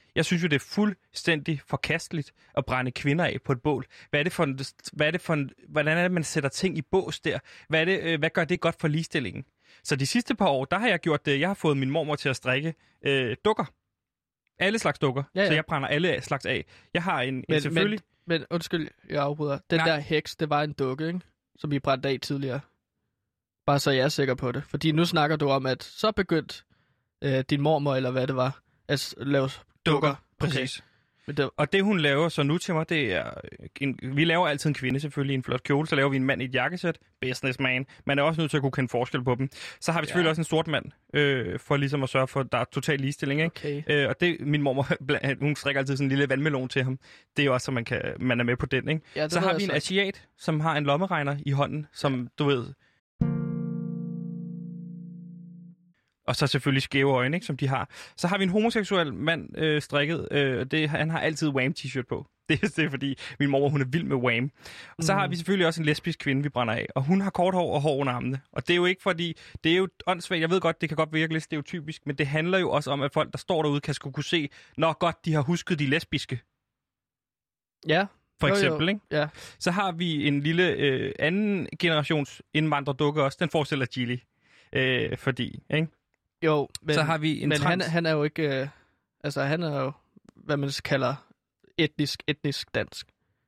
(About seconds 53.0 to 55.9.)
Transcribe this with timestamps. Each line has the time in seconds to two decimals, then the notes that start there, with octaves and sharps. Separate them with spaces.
53.21 D3 F3 A#3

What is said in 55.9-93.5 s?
Og så selvfølgelig skæve øjne, ikke, som de har. Så har vi en homoseksuel mand øh, strikket. Øh, det, han har altid Wham t-shirt på. Det, er- det er fordi, min mor hun er vild med Wham. Og så Mm. har vi selvfølgelig også en lesbisk kvinde, vi brænder af. Og hun har kort hår og hår under armene. Og det er jo ikke fordi, det er jo åndssvagt. Jeg ved godt, det kan godt virke lidt stereotypisk, men det handler jo også om, at folk, der står derude, kan skulle kunne se, når godt de har husket de lesbiske, Ja, for Jo, jo. eksempel. Ikke? ja. Så har vi en lille øh, anden generations indvandrerdukke også. Den forestiller Gilly. Øh, fordi, ikke? Jo, men, så har vi en men trans... han, han er jo ikke... Øh, altså, han er jo, hvad man kalder etnisk, etnisk dansk.